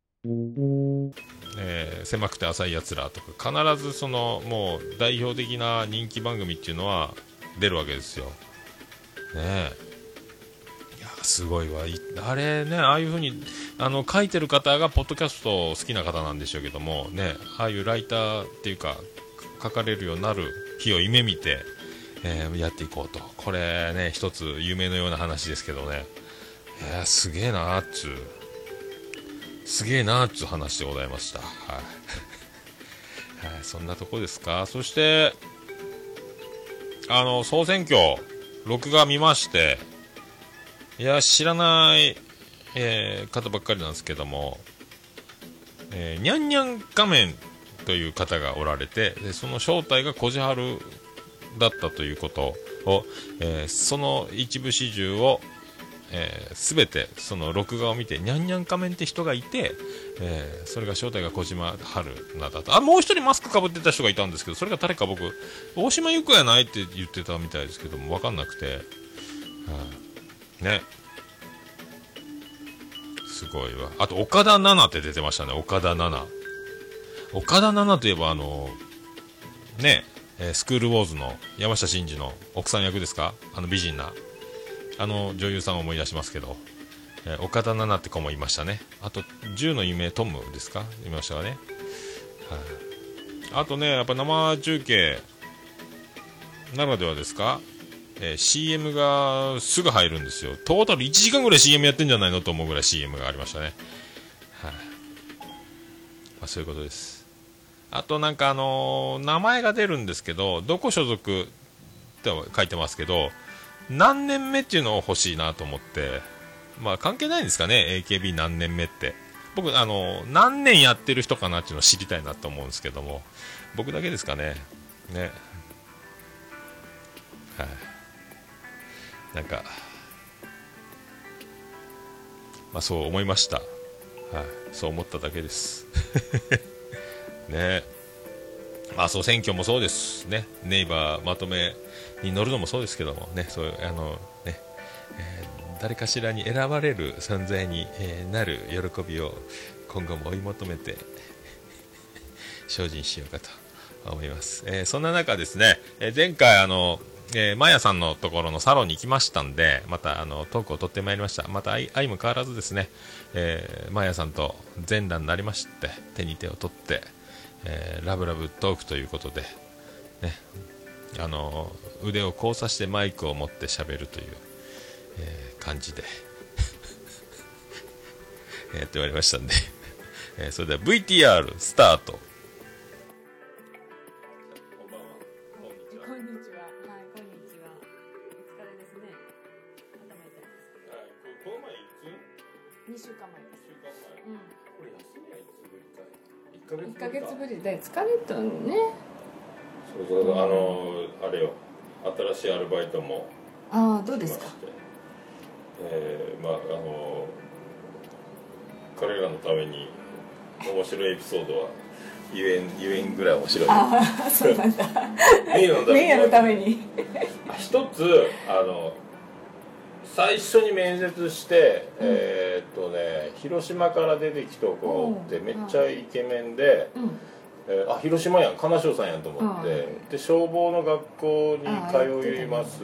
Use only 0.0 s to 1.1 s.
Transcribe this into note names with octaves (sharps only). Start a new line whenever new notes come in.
A#2
C#3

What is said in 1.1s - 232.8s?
えー狭くて浅いやつらとか、必ずその、もう代表的な人気番組っていうのは出るわけですよ。ね。いや、すごいわ。あれね、ああいう風に、あの、書いてる方が、ポッドキャスト好きな方なんでしょうけども、ね、ああいうライターっていうか、書かれるようになる日を夢見て、えーやっていこうと。これね、一つ夢のような話ですけどね。いや、すげえなーっつう。すげえなーっつう話でございました。はい。はい、そんなとこですか？そして、あの、総選挙、録画見まして、いや、知らない、えー方ばっかりなんですけども、えーにゃんにゃん画面という方がおられて、でその正体がこじはるだったということを、えーその一部始終を、えー、全てその録画を見てにゃんにゃん仮面って人がいて、えーそれが正体が小島春菜だとあもう一人マスクかぶってた人がいたんですけどそれが誰か僕大島優子やないって言ってたみたいですけども分かんなくて、はいねすごいわ。あと、岡田奈々って出てましたね、岡田奈々。岡田奈々といえば、あの、ね、えースクールウォーズの山下真司の奥さん役ですか？あの美人な。あの女優さんを思い出しますけど、えー岡田奈々って子もいましたね。あと、銃の夢トムですか？いましたかね。はい。あとね、やっぱ生中継ならではですか？えー CM がすぐ入るんですよ。トータル1時間ぐらい CM やってんじゃないのと思うぐらい CM がありましたね。はい、まあ、そういうことです。あとなんかあのー名前が出るんですけど、どこ所属って書いてますけど、何年目っていうのを欲しいなと思って、まあ関係ないんですかね、AKB 何年目って。僕、あの何年やってる人かなっていうのを知りたいなと思うんですけども、僕だけですかね。ね。はい。なんか、まあそう思いました。はい。そう思っただけです。ねまあそう選挙もそうですね。ネイバーまとめに乗るのもそうですけどもね、そういう、あの、ね、えー誰かしらに選ばれる存在に、えなる喜びを今後も追い求めて精進しようかと思います。えそんな中ですね、え前回あの、えーマヤさんのところのサロンに行きましたんで、またあのトークを取ってまいりました。また愛も変わらずですね、えーマヤさんと全裸になりまして、手に手を取って、えーラブラブトークということで、ね、あの腕を交差してマイクを持って喋るという、えー感じでやってまいりましたんで、えーそれでは VTR スタート。こんにちは。はい、こんにちは。お疲れですね。頭痛いです。この前いつ二週間前です。うん。これ休みはいつぶりかい？一ヶ月ぶりで疲れたのね。そうそう、あのあれよ、新しいアルバイトもああ、どうですか？えーまああの彼らのために面白いエピソードは言えん言えんぐらい面白いああ、そうなんだ。名誉のために。一つあの最初に面接して、えーっとね広島から出てきた子がおってめっちゃイケメンで、うん。えーあ広島やん。金賞さんやんと思って、うで消防の学校にあ通います。